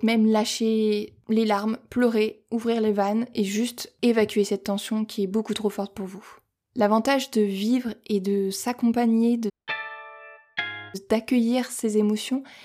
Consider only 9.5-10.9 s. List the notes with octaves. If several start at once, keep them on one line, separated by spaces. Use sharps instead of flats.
A4 D5 E5 A5
G#2 G#3 F4 F5 G#5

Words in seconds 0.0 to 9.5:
même lâcher les larmes, pleurer, ouvrir les vannes et juste évacuer cette tension qui est beaucoup trop forte pour vous. L'avantage de vivre et de s'accompagner,